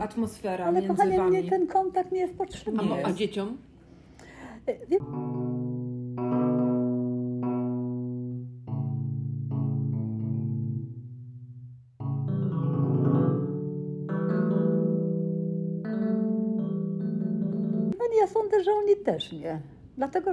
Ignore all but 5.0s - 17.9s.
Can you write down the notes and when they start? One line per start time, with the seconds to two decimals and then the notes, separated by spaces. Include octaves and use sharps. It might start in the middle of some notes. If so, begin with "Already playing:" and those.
Already playing: B2 D3
5.13 B2
5.35 B2
6.17 B2
6.31 B2 D3
6.59 B2
7.43 B2
8.67 A2 C#3
9.51 A2 C#3
9.93 A2
10.06 B2
10.20 A2 C#3
10.34 B2
12.00 A2 C#3
12.28 E3 G3
12.43 D3 F#3
12.52 C#3 E3
12.63 B2 D3
12.73 A2 C#3
12.84 B2
12.94 B2 D3
13.05 C#3 E3
13.15 D3 F#3
14.09 E3 G3
14.29 F#3 A3
14.51 E3 G3
15.85 A3
15.93 G3
16.02 F#3 A3
16.59 E3 G3
17.00 F#3 A3
17.21 F#3 A3
17.41 E3 G3
17.52 F#3 A3
17.63 E3 G3
17.73 F#3 A3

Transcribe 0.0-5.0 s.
atmosfera Ale między kochanie, wami? mnie ten kontakt nie jest potrzebny. A, a dzieciom? Wie